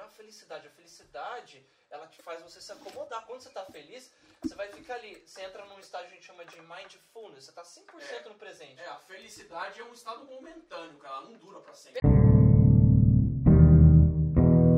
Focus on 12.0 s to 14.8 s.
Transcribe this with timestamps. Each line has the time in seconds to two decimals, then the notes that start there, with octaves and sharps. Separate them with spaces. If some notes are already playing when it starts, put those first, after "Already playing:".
12.04 D1 C2 D3
13.46 E1 D#2 D#3 G3
14.37 E2 B2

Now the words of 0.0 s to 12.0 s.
a felicidade. A felicidade, ela te faz você se acomodar. Quando você tá feliz, você vai ficar ali, você entra num estágio que a gente chama de mindfulness, você tá 100% no presente. É, a felicidade é um estado momentâneo, cara. Ela não dura pra sempre.